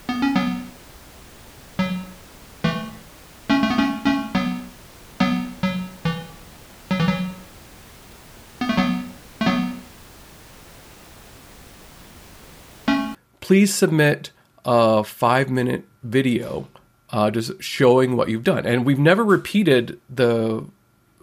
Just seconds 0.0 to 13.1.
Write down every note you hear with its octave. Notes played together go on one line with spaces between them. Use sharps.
B3
C#4
F#3 B3
F#3
E3 A3
A3 C#4
A3
B3
A3 C#4
A3 C#4
F#3 B3
F#3 B3
F#3
E3
F#3
E3
F#3
B3
A3
F#3 B3
A3
F#3 B3
A3 C#4